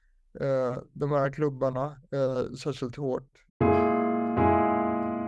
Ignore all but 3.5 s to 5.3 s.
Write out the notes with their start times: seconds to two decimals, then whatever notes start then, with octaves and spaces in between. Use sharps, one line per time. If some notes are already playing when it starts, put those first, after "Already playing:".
3.61 A#2 G#3 E4 G#4
4.37 A#2 G#3 E4 G#4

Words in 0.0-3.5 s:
eh, de här klubbarna eh, särskilt hårt.